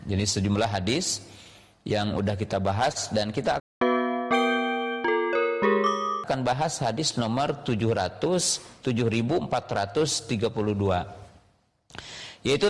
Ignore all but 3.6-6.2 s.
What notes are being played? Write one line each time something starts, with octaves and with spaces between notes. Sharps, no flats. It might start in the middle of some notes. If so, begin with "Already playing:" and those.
B3 F#4 B4 F5
B3 A#4 G5 G6 D7 G7
F4 A4
A#4 C#5
G#3 G4 G#4 A#4
D6 D#6